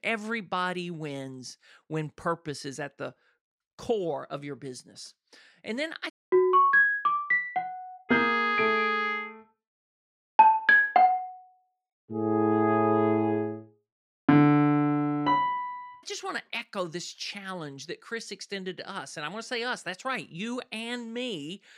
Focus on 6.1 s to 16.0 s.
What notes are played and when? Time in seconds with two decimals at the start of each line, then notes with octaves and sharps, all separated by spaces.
6.32 F#4
6.53 C#6
6.73 G#6
7.05 D6
7.30 B6
7.56 F#5
8.10 A#3 G#4 G6
8.58 A3 D7
10.39 A5
10.69 G#6
10.96 F#5
12.11 A2 G#4
14.29 D3
15.26 B5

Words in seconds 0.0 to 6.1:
Everybody wins when purpose is at the core of your business. And then I